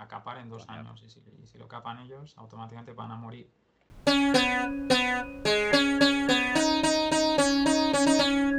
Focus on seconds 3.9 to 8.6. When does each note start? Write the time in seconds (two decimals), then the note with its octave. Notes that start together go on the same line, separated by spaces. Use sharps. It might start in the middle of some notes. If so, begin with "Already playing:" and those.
4.07 C#4
4.34 B3
4.90 B3
5.45 G#3
5.73 C#4
6.01 C#4
6.29 B3
6.55 D#4
6.83 D#4
7.11 D#4
7.38 C#4
7.66 D#4
7.93 C#4
8.06 D#4
8.19 C#4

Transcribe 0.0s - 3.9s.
a, capar en dos años. Y si, y si, lo capan ellos, automáticamente van a morir.